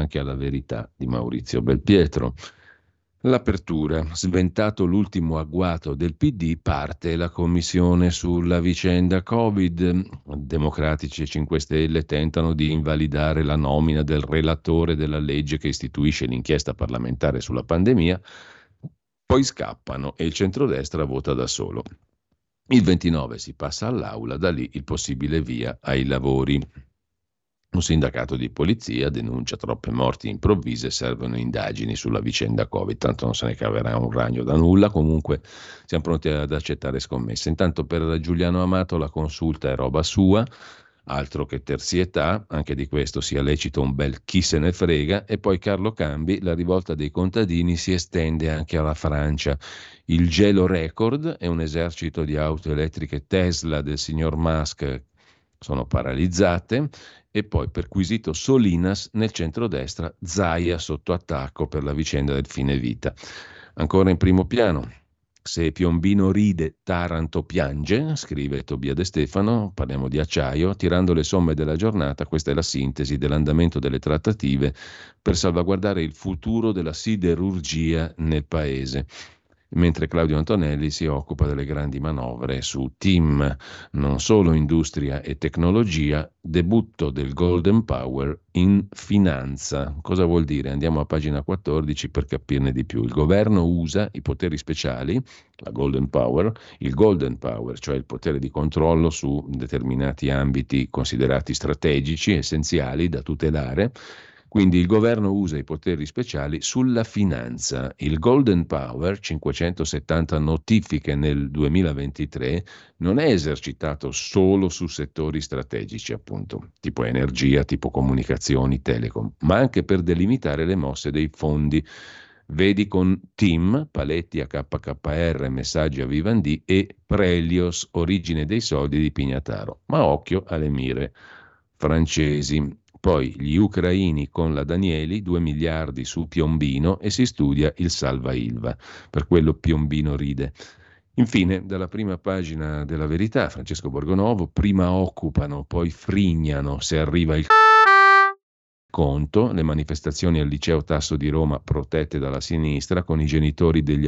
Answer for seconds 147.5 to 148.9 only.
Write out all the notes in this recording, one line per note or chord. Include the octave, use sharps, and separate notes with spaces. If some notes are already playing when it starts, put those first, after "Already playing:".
Already playing: A4
G4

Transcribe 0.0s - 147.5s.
anche alla verità di Maurizio Belpietro. L'apertura. Sventato l'ultimo agguato del PD, parte la commissione sulla vicenda Covid. Democratici e 5 Stelle tentano di invalidare la nomina del relatore della legge che istituisce l'inchiesta parlamentare sulla pandemia, poi scappano e il centrodestra vota da solo. Il 29 si passa all'aula, da lì il possibile via ai lavori. Un sindacato di polizia denuncia troppe morti improvvise servono indagini sulla vicenda Covid, tanto non se ne caverà un ragno da nulla, comunque siamo pronti ad accettare scommesse. Intanto per Giuliano Amato la consulta è roba sua, altro che terzietà, anche di questo sia lecito un bel chi se ne frega, e poi Carlo Cambi, la rivolta dei contadini si estende anche alla Francia. Il gelo record è un esercito di auto elettriche Tesla del signor Musk. Sono paralizzate e poi perquisito Solinas nel centrodestra, Zaia sotto attacco per la vicenda del fine vita. Ancora in primo piano, se Piombino ride, Taranto piange, scrive Tobia De Stefano, parliamo di acciaio, tirando le somme della giornata, questa è la sintesi dell'andamento delle trattative per salvaguardare il futuro della siderurgia nel paese mentre Claudio Antonelli si occupa delle grandi manovre su team, non solo industria e tecnologia, debutto del Golden Power in finanza. Cosa vuol dire? Andiamo a pagina 14 per capirne di più. Il governo usa i poteri speciali, la Golden Power, il Golden Power, cioè il potere di controllo su determinati ambiti considerati strategici, essenziali da tutelare quindi il governo usa i poteri speciali sulla finanza. Il Golden Power, 570 notifiche nel 2023, non è esercitato solo su settori strategici, appunto, tipo energia, tipo comunicazioni, telecom, ma anche per delimitare le mosse dei fondi. Vedi con TIM, paletti a KKR, messaggi a Vivendi e Prelios, origine dei soldi di Pignataro. Ma occhio alle mire francesi. Poi gli ucraini con la Danieli, 2 miliardi su Piombino e si studia il Salva Ilva. Per quello Piombino ride. Infine, dalla prima pagina della verità, Francesco Borgonovo, prima occupano, poi frignano se arriva il